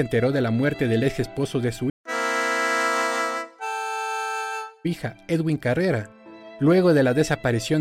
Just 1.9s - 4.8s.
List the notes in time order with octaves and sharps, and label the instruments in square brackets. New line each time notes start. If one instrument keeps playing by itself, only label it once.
[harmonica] A#3 C4 E4
A4 G5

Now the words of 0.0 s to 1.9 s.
se enteró de la muerte del ex esposo de su